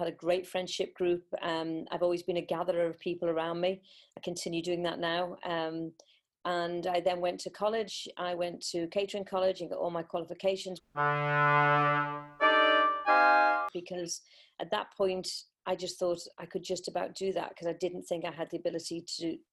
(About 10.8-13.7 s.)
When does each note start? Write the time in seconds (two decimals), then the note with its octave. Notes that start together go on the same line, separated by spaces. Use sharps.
10.97 D3
12.41 D4 D#4 G4 A4 D5
13.07 C4 D#4 G4 C5 F5 G#5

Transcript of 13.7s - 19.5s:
because at that point I just thought I could just about do that because I didn't think I had the ability to